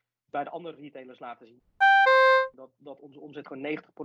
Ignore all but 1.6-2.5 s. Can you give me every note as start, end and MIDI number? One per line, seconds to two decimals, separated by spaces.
1.81 2.02 79
2.06 2.41 72